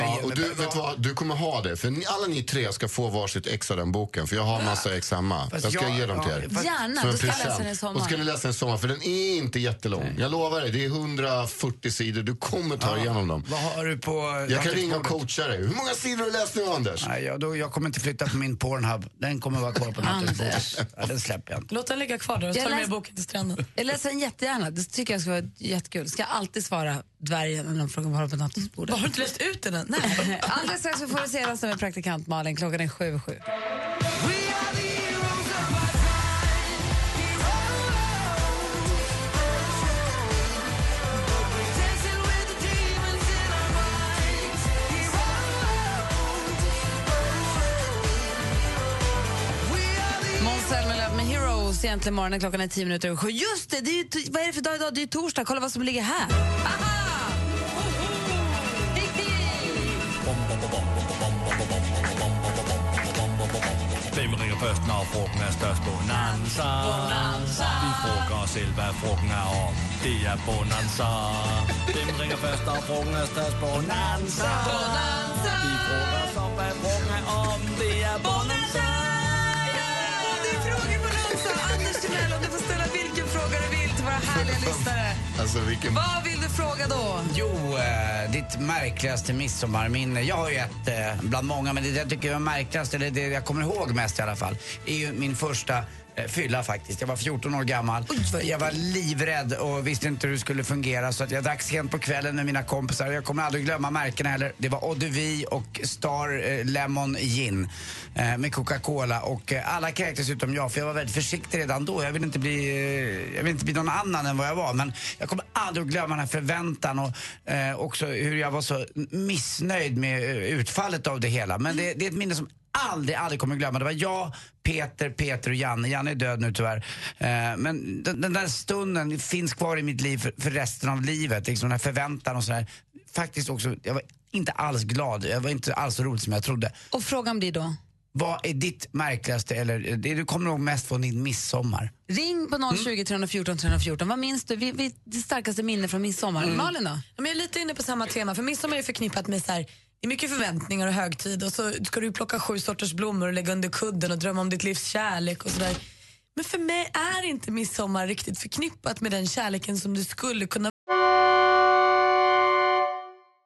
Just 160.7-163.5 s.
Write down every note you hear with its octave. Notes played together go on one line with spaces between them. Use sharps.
F#4 D5 F#5 C6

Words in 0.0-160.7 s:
Ja, och du, vet vad, du kommer ha det. För ni, alla ni tre ska få varsitt ex av den boken. För jag har massa ex hemma. Fast Jag ska jag- ge dem till ja, er. Gärna, då ska jag läsa den i sommar. Och ska ni läsa den i sommar, för den är inte jättelång. Jag lovar dig, det är 140 sidor. Du kommer ta igenom dem. Vad har du på Jag kan ringa och coacha dig. Hur många sidor har du läst nu, Anders? Nej, jag, då, jag kommer inte flytta på min Pornhub. Den kommer vara kvar på nattduksbordet. Ja, den släpper jag inte. Låt den ligga kvar där och du läs- med boken till stranden. Jag läser den jättegärna. Det tycker jag ska vara jättekul. Ska jag alltid svara dvärgen när de frågar vad har på nattduksbordet? Har du inte läst ut den än? Nej. Alldeles strax så får vi se resten med praktikant Malin. Klockan är sju sju. Heroes egentligen morgonen klockan är tio minuter över sju. Just det, det är vad är det för dag idag? Det är ju torsdag. Kolla vad som ligger här. Aha! Hvem ringer først, når frugten er størst? Bonanza. Bonanza. Vi frågar os selv, hvad frugten er om. Det er Bonanza. Hvem ringer først, når frugten er størst? Bonanza. Bonanza! Om du får ställa vilken fråga du vill till våra härliga lyssnare. Alltså vilken... Vad vill du fråga då? Jo, eh, ditt märkligaste midsommarminne. Jag har ju ett eh, bland många, men det jag tycker är märkligast, eller det jag kommer ihåg mest i alla fall, är ju min första fylla faktiskt. Jag var 14 år gammal. jag var livrädd och visste inte hur det skulle fungera så att jag drack sent på kvällen med mina kompisar. Jag kommer aldrig glömma märkena heller. Det var Eau de Vie och Star eh, Lemon Gin eh, med Coca-Cola och eh, alla kräktes utom jag för jag var väldigt försiktig redan då. Jag ville inte bli, eh, jag ville inte bli någon annan än vad jag var men jag kommer aldrig att glömma den här förväntan och eh, också hur jag var så missnöjd med eh, utfallet av det hela. Men det, det är ett minne som aldrig, aldrig kommer glömma. Det var jag, Peter, Peter och Janne. Janne är död nu tyvärr. Eh, men den, den där stunden finns kvar i mitt liv för, för resten av livet. Liksom den här förväntan och sådär. Faktiskt också, jag var inte alls glad. Jag var inte alls så roligt som jag trodde. Och frågan blir då? Vad är ditt märkligaste, eller det du kommer ihåg mest från din midsommar? Ring på 020 314 314. Vad minns du? Vi, vi, det starkaste minne från midsommar. Malin då? Ja, men jag är lite inne på samma tema, för midsommar är förknippat med så här, det är mycket förväntningar och högtid och så ska du plocka sju sorters blommor och lägga under kudden och drömma om ditt livs kärlek och sådär. Men för mig är inte midsommar riktigt förknippat med den kärleken som det skulle kunna